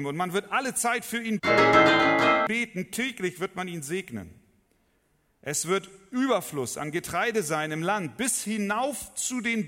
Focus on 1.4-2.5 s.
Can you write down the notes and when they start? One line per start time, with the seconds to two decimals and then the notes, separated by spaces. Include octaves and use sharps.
1.43 A#2 G#3 E4 F#4 F5
1.57 A#3 C#4 G#4 E5 F#5 A#5
1.73 A2 D#4 A4 C5 E5
1.86 C4 C5 D5 D#5 F5
2.00 C#4 B4
2.19 A3 A#3 C4 C5 D#5 E5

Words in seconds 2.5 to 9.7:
beten. Täglich wird man ihn segnen. Es wird Überfluss an Getreide sein im Land bis hinauf zu den